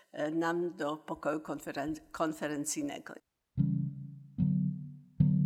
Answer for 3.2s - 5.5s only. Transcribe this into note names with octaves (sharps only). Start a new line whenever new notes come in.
C#3 E3 G3 C#4
D3 F#3 B3
D3 F#3 B3